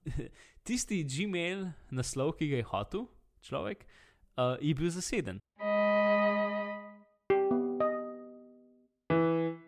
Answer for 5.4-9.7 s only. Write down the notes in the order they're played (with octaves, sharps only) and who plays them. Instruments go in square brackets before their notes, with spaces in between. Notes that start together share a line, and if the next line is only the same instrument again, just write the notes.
[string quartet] G#3 D#5 B5
[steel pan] G4
B3
D#5
[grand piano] E3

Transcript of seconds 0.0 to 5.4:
tisti Gmail naslov, ki ga je hotel človek, uh, je bil zaseden.